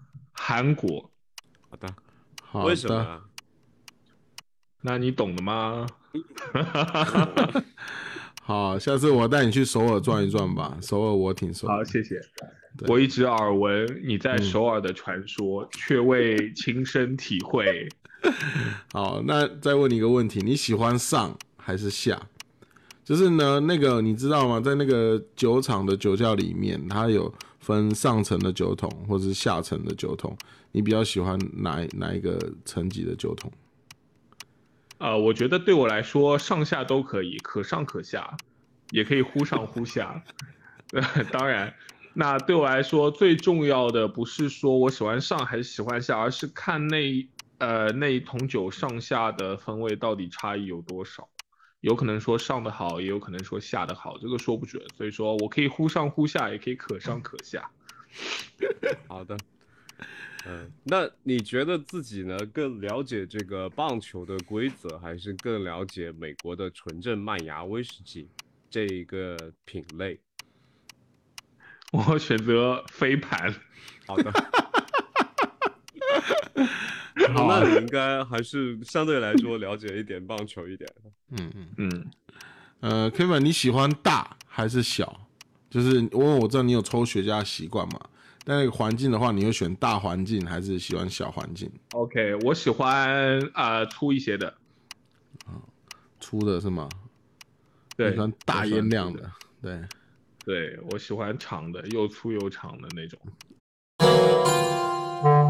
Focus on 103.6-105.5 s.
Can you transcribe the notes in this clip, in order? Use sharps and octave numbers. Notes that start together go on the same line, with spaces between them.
E3 F#3 A#3
F4 G5
D3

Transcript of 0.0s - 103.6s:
韩国。好的，好为什么？那你懂的吗？好，下次我带你去首尔转一转吧。首尔我挺熟。好，谢谢。我一直耳闻你在首尔的传说，却未亲身体会。好，那再问你一个问题：你喜欢上还是下？就是呢，那个你知道吗？在那个酒厂的酒窖里面，它有分上层的酒桶或者是下层的酒桶。你比较喜欢哪哪一个层级的酒桶？呃，我觉得对我来说，上下都可以，可上可下，也可以忽上忽下。当然，那对我来说最重要的不是说我喜欢上还是喜欢下，而是看那。呃，那一桶酒上下的风味到底差异有多少？有可能说上的好，也有可能说下的好，这个说不准。所以说我可以忽上忽下，也可以可上可下。好的，嗯，那你觉得自己呢更了解这个棒球的规则，还是更了解美国的纯正麦芽威士忌这一个品类？我选择飞盘。好的。那你应该还是相对来说了解一点棒球一点。嗯嗯嗯。呃，Kevin，你喜欢大还是小？就是因为我知道你有抽雪茄习惯嘛。但那个环境的话，你会选大环境还是喜欢小环境？OK，我喜欢啊粗一些的。啊，粗的是吗？对，喜欢大烟量的。对，对我喜欢长的，又粗又长的那种。